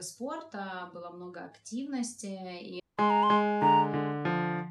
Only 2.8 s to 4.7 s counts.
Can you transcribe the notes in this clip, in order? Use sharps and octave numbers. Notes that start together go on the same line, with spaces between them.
G#3 C6
A#5
C6
G#3
D3 A#5
D3
F3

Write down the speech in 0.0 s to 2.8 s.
спорта, было много активности, и